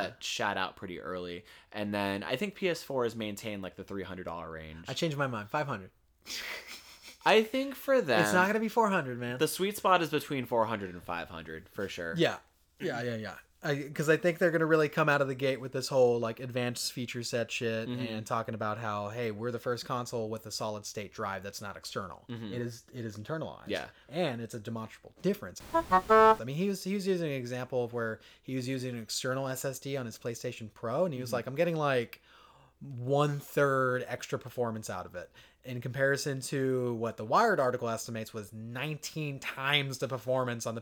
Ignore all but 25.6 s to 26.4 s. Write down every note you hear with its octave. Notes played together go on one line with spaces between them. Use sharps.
E4
F#3 F#4
A3 A4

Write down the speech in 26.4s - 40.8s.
I mean he was he was using an example of where he was using an external SSD on his PlayStation Pro and he Mm-hmm. was like I'm getting like one third extra performance out of it in comparison to what the Wired article estimates was 19 times the performance on the